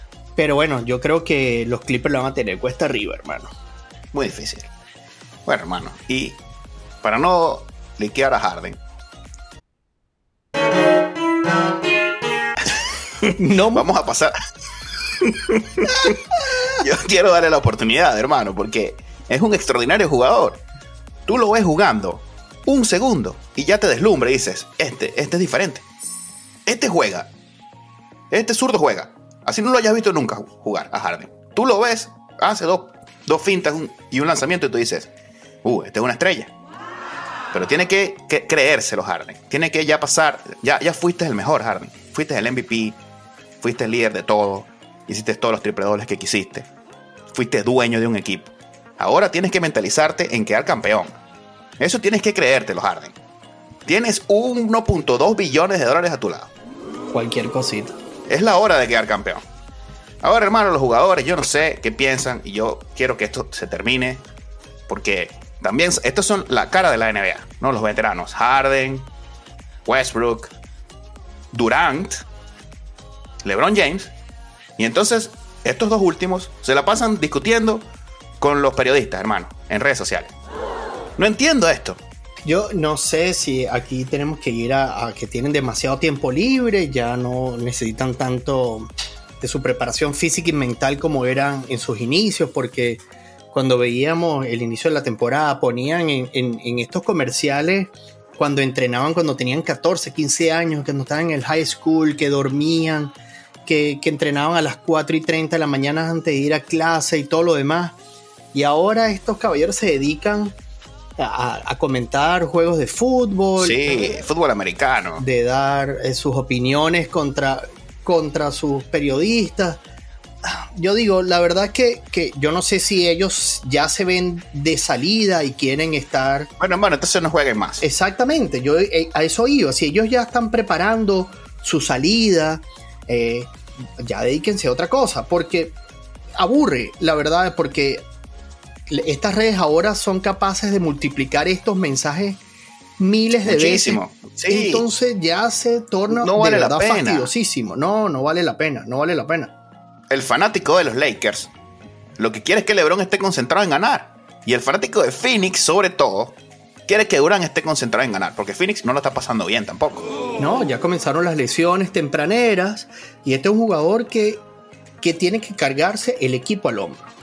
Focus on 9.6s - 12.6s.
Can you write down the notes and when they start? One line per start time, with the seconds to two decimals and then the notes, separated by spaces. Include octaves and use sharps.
10.54 D#2 A3 C#4
10.71 F3 D#4 G#4
11.15 E4
11.44 E3 F#3
11.82 G#3 F4
12.22 A#3 G#4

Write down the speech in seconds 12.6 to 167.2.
no vamos a pasar. yo quiero darle la oportunidad, hermano, porque es un extraordinario jugador. Tú lo ves jugando un segundo y ya te deslumbra y dices, este, este es diferente. Este juega. Este zurdo juega. Así no lo hayas visto nunca jugar a Harden. Tú lo ves, hace dos, dos fintas y un lanzamiento y tú dices, uh, este es una estrella. Pero tiene que, creérselo Harden. Tiene que ya pasar, ya, ya fuiste el mejor Harden. Fuiste el MVP, fuiste el líder de todo, hiciste todos los triple dobles que quisiste. Fuiste dueño de un equipo. Ahora tienes que mentalizarte en quedar campeón eso tienes que creértelo, Harden. Tienes 1.2 billones de dólares a tu lado. Cualquier cosita. Es la hora de quedar campeón. Ahora, hermano, los jugadores, yo no sé qué piensan y yo quiero que esto se termine porque también estos son la cara de la NBA, ¿no? Los veteranos. Harden, Westbrook, Durant, LeBron James. Y entonces, estos dos últimos se la pasan discutiendo con los periodistas, hermano, en redes sociales. No entiendo esto. Yo no sé si aquí tenemos que ir a, que tienen demasiado tiempo libre, ya no necesitan tanto de su preparación física y mental como eran en sus inicios, porque cuando veíamos el inicio de la temporada ponían en, estos comerciales cuando entrenaban cuando tenían 14, 15 años, que no estaban en el high school, que dormían, que, que entrenaban a las 4 y 30 de la mañana antes de ir a clase y todo lo demás. Y ahora estos caballeros se dedican a, comentar juegos de fútbol. Sí, fútbol americano. De dar eh, sus opiniones contra, contra sus periodistas. Yo digo, la verdad que, que yo no sé si ellos ya se ven de salida y quieren estar. Bueno, hermano, entonces no jueguen más. Exactamente, yo eh, a eso iba. Si ellos ya están preparando su salida, eh, ya dedíquense a otra cosa, porque aburre, la verdad, porque estas redes ahora son capaces de multiplicar estos mensajes miles de veces. Entonces ya se torna no vale la pena. fastidiosísimo. No, no vale la pena, no vale la pena. El fanático de los Lakers lo que quiere es que LeBron esté concentrado en ganar. Y el fanático de Phoenix, sobre todo, quiere que Durant esté concentrado en ganar, porque Phoenix no lo está pasando bien tampoco. No, ya comenzaron las lesiones tempraneras y este es un jugador que, que tiene que cargarse el equipo al hombro.